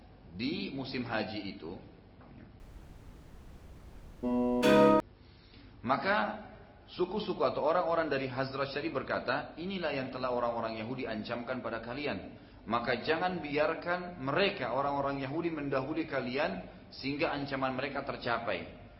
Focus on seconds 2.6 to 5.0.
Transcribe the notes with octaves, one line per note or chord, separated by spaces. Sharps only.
B2
C#2 D#4 B4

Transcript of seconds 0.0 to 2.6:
di musim haji itu,